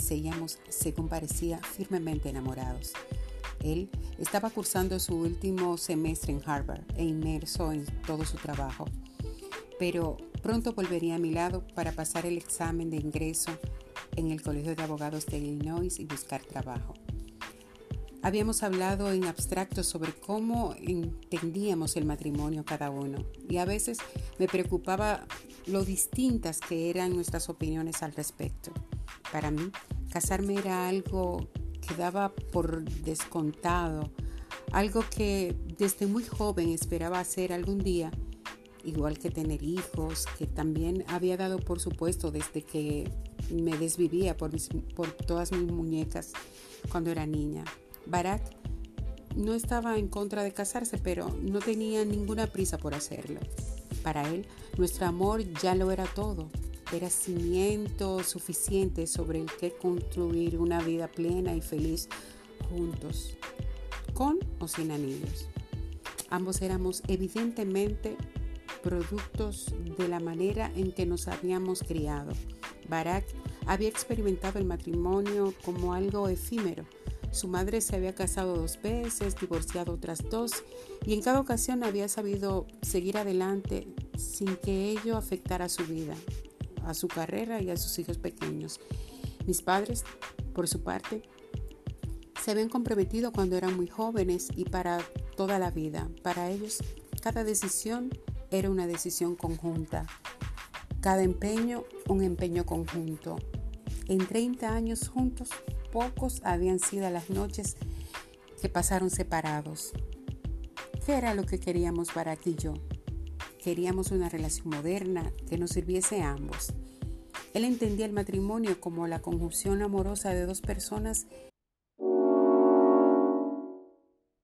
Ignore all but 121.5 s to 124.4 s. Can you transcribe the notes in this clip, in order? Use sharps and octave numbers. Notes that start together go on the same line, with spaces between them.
A#3 C#4 D4 E4 F#4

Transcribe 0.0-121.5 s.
seguíamos, según parecía, firmemente enamorados. Él estaba cursando su último semestre en Harvard e inmerso en todo su trabajo, pero pronto volvería a mi lado para pasar el examen de ingreso en el Colegio de Abogados de Illinois y buscar trabajo. Habíamos hablado en abstracto sobre cómo entendíamos el matrimonio cada uno y a veces me preocupaba lo distintas que eran nuestras opiniones al respecto. Para mí, casarme era algo que daba por descontado, algo que desde muy joven esperaba hacer algún día, igual que tener hijos, que también había dado por supuesto desde que me desvivía por, por todas mis muñecas cuando era niña. Barack no estaba en contra de casarse, pero no tenía ninguna prisa por hacerlo. Para él, nuestro amor ya lo era todo. Era cimiento suficiente sobre el que construir una vida plena y feliz juntos, con o sin anillos. Ambos éramos evidentemente productos de la manera en que nos habíamos criado. Barack había experimentado el matrimonio como algo efímero, su madre se había casado dos veces, divorciado otras dos y en cada ocasión había sabido seguir adelante sin que ello afectara su vida, a su carrera y a sus hijos pequeños. Mis padres, por su parte, se habían comprometido cuando eran muy jóvenes y para toda la vida. Para ellos, cada decisión era una decisión conjunta, cada empeño un empeño conjunto. En 30 años juntos pocos habían sido las noches que pasaron separados. ¿Qué era lo que queríamos para aquí y yo? Queríamos una relación moderna que nos sirviese a ambos. Él entendía el matrimonio como la conjunción amorosa de dos personas